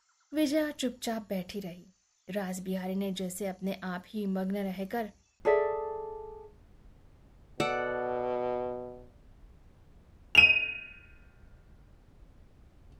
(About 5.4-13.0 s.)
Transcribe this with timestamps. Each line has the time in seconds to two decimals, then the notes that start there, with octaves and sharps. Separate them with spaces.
5.45 G#4 A4 D5 E5
7.60 B2 A4 D5 F#5
10.35 D#7 F7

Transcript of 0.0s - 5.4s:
विजया चुपचाप बैठी रही। राज बिहारी ने जैसे अपने आप ही मग्न रहकर